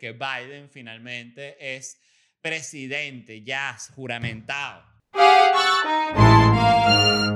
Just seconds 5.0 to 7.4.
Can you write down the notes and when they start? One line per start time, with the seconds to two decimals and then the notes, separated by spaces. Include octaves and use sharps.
5.16 G4 G#4 F5 F#5
5.54 C#6 E6 F#6 A6
5.85 D#4
6.16 A1 G#2 G#3 E4 A5 C6
6.54 A#3 F5
6.86 G#2 F6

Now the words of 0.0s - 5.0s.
que Biden finalmente es presidente, ya juramentado,